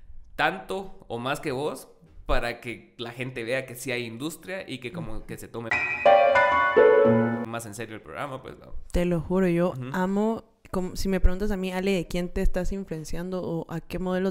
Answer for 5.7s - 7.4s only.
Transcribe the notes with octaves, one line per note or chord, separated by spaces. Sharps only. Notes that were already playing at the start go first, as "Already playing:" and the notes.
B6 D7 D#7
C#5 D5 F5 G5
B5 F#6 A6 C7
C#6
A4 B4 C#5
A#2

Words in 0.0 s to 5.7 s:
tanto o más que vos para que la gente vea que sí hay industria y que como que se tome